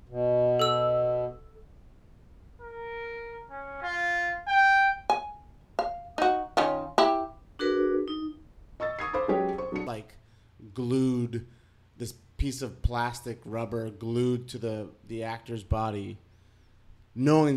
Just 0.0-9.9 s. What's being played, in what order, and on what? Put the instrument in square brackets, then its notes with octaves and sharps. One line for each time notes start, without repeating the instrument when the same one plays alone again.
[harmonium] B2
[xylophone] A4 E6
[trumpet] A#4
C#4
F4
G5
[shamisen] G#5
F5
D#4 F#4
D#3 C#4 F4
E4 G4
[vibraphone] D4 F#4 G#4 A#4 B4
D#4
[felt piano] D#5 C#6 E6 A6
C#6 D#6 G#6 C7
A4 C5 F5 B5 D6
F#3 G#3 C#4 G4 B4 C#5
C5 C#6
F#3 D4 C#7